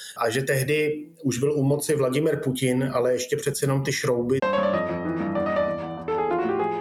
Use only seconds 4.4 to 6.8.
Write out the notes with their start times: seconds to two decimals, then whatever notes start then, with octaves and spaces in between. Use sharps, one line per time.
4.42 G2 C5
4.53 C#5
4.58 G2
4.63 D5
4.73 F2 D#5
4.89 F2
5.05 E3
5.20 G2
5.35 E2 D5
5.46 D#5
5.51 E2
5.56 D5
5.67 E2
5.82 E2
5.97 E2
6.08 A4
6.13 E2
6.18 G#4
6.28 F3 F4
6.38 F#4
6.44 A2 G4
6.59 F3 G#4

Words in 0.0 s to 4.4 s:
a že tehdy už byl u moci Vladimir Putin, ale ještě přece jenom ty šrouby